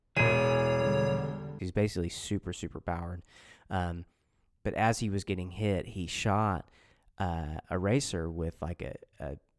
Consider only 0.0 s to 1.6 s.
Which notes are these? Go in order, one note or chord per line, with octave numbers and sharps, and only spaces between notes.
E1 E3 G#4 C#5 D#7
D3 G3